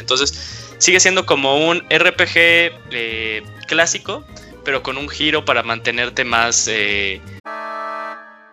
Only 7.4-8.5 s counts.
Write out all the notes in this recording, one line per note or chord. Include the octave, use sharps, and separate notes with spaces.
A3 D#4 D5 E5 G#5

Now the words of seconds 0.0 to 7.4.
Entonces sigue siendo como un RPG eh, clásico, pero con un giro para mantenerte más, eh,